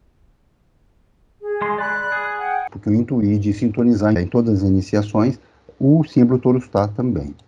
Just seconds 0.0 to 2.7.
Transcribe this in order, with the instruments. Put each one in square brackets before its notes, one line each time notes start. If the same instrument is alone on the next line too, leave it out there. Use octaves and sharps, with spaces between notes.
[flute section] G#4
[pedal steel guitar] G#3 C6
[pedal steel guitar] D5 B5 [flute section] F#6
[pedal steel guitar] G#4
[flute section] F#5 G5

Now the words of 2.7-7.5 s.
porque eu intuí de sintonizar em todas as iniciações, o símbolo Torustá também.